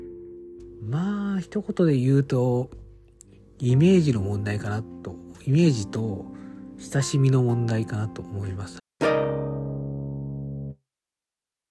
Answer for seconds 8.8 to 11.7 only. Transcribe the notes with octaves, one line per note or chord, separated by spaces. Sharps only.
C#2 D#4 A#4 D5 D#5